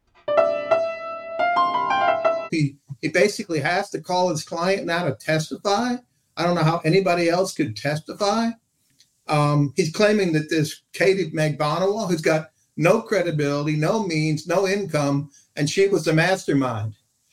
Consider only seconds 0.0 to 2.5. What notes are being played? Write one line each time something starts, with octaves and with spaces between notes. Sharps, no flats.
D5
E5
E5
F5
C6
B5
G5
F5
E5
E5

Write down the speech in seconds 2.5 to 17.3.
He he basically has to call his client now to testify. I don't know how anybody else could testify. Um, he's claiming that this Katie Magbanua, who's got no credibility, no means, no income, and she was the mastermind.